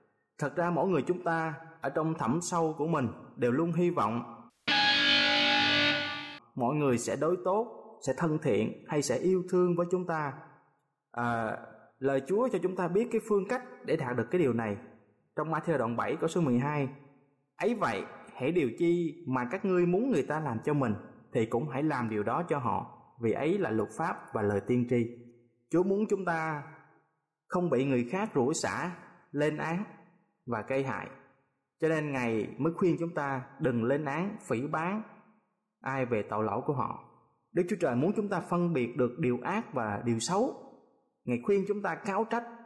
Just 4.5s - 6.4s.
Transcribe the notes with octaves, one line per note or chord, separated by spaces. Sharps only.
D4 G#5